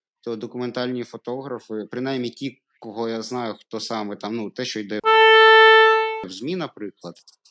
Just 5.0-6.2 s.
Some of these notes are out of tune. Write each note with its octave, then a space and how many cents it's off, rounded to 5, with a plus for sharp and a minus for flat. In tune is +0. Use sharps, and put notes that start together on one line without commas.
A4 +10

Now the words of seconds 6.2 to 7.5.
в ЗМІ, наприклад,